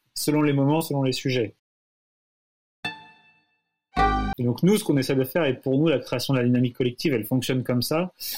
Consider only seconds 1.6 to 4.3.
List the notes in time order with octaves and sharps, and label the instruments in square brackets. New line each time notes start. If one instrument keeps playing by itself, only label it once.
[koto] A5
[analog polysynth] G#1 [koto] F#4 G4 [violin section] G5